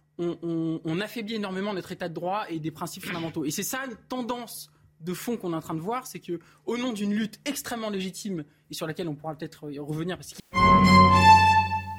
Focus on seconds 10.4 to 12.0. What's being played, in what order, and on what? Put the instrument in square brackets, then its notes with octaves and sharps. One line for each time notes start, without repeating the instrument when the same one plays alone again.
[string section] G1 F#2 F#3 C6
C6
A5